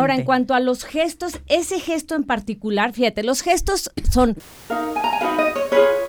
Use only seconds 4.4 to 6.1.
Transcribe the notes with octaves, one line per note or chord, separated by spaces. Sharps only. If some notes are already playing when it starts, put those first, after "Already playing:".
D#4 A#4 F5
G#5
A#5
G#5
D#4 F#4 B4 F5
D#5
C#5
F4 G#4 B4 C#5